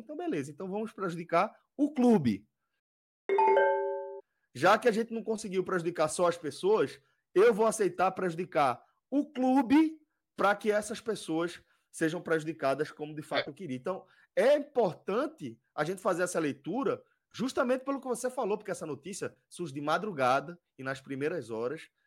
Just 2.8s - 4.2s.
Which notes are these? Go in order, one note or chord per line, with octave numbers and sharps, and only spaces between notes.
G4
A5
G4
C#5